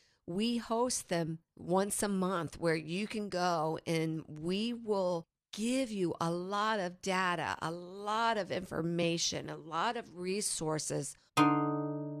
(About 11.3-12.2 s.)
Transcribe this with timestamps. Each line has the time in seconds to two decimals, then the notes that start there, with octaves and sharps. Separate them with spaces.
11.37 D3 D#4 C6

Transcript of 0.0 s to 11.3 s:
We host them once a month where you can go and we will give you a lot of data, a lot of information, a lot of resources